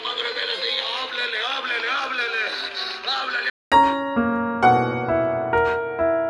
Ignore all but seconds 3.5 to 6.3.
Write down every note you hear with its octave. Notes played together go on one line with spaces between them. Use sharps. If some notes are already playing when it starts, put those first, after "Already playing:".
C#4 A#5
A#3
B2 F#5
E4
A#4
E4